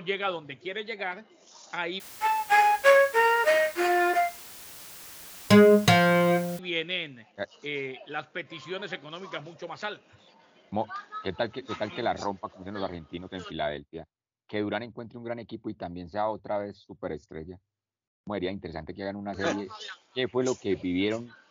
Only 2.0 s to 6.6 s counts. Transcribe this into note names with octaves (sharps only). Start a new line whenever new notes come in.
A5
G#5
C#5
A#4
D#5
F4
F5
G#3
F3